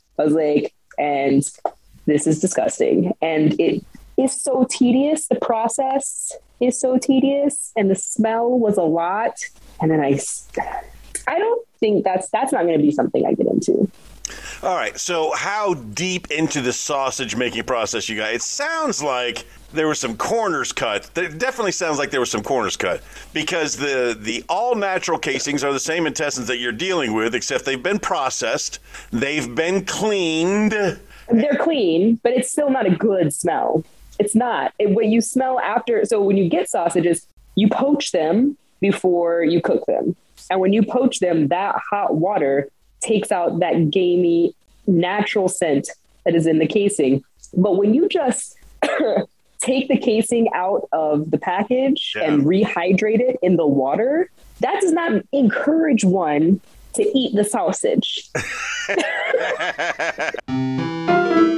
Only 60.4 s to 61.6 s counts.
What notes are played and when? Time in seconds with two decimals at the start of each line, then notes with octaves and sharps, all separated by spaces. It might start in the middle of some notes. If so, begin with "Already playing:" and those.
60.48 C3 C4
60.78 E3 E4
61.08 G3 F4 G4
61.25 E4 A#4
61.37 A3 A4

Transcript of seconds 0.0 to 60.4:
I was like, and this is disgusting. And it is so tedious. The process is so tedious, and the smell was a lot. And then I, I don't think that's that's not going to be something I get into. All right. So, how deep into the sausage making process you got? It sounds like there were some corners cut. It definitely sounds like there were some corners cut because the the all natural casings are the same intestines that you're dealing with, except they've been processed, they've been cleaned. They're clean, but it's still not a good smell. It's not. It, what you smell after, so when you get sausages, you poach them before you cook them. And when you poach them, that hot water takes out that gamey, natural scent that is in the casing. But when you just take the casing out of the package Yeah. and rehydrate it in the water, that does not encourage one to eat the sausage. and